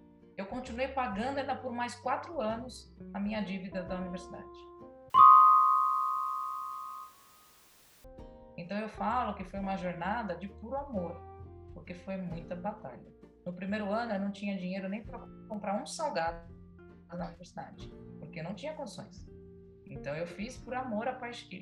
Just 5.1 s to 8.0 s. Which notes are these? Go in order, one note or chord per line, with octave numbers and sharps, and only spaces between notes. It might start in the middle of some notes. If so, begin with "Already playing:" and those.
C6 C#6 D#6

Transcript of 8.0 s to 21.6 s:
Então, eu falo que foi uma jornada de puro amor, porque foi muita batalha. No primeiro ano, eu não tinha dinheiro nem para comprar um salgado na universidade, porque não tinha condições. Então, eu fiz por amor à paix...